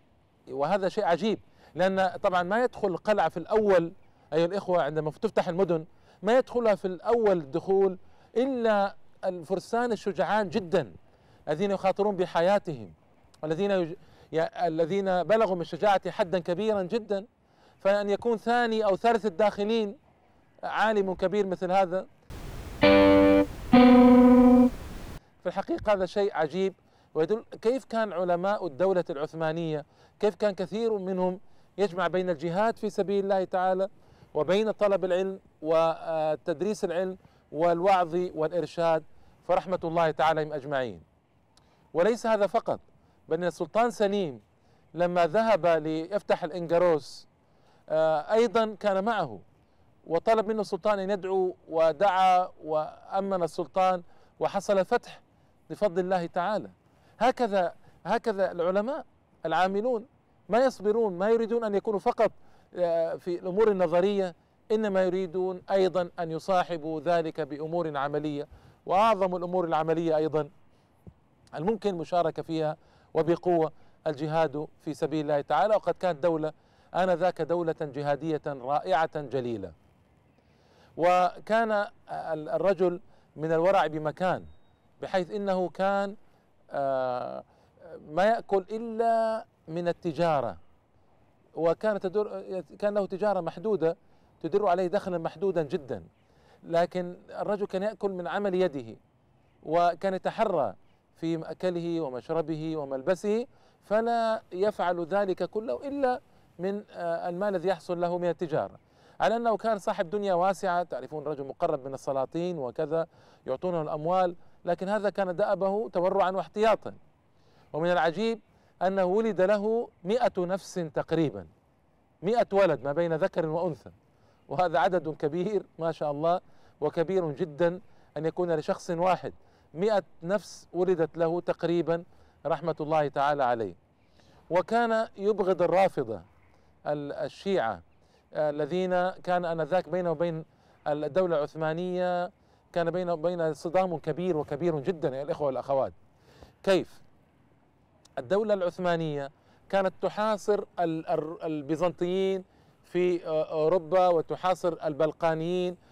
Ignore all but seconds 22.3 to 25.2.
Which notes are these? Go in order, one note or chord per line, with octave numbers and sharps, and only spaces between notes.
D4 B4 D5
B3 C4 B4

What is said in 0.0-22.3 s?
وهذا شيء عجيب لأن طبعا ما يدخل القلعة في الأول أيها الإخوة عندما تفتح المدن ما يدخلها في الأول الدخول إلا الفرسان الشجعان جدا الذين يخاطرون بحياتهم والذين يج... الذين بلغوا من الشجاعة حدا كبيرا جدا. فأن يكون ثاني أو ثالث الداخلين عالم كبير مثل هذا